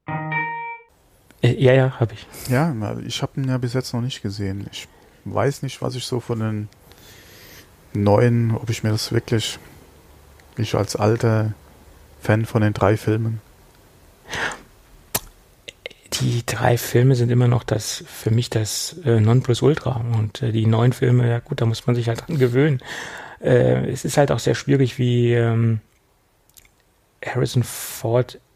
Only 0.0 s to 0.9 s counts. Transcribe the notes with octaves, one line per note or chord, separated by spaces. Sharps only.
D#3
A#4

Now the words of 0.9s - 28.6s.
Äh, ja, ja, habe ich. Ja, ich habe ihn ja bis jetzt noch nicht gesehen. Ich weiß nicht, was ich so von den neuen, ob ich mir das wirklich, ich als alter Fan von den drei Filmen die drei Filme sind immer noch das, für mich das äh, Nonplusultra. Und äh, die neuen Filme, ja gut, da muss man sich halt dran gewöhnen. Äh, es ist halt auch sehr schwierig, wie ähm, Harrison Ford